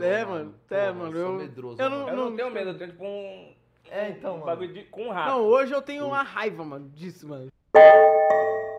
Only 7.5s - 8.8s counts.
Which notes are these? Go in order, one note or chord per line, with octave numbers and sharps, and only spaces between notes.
A4 D#5 G5
E5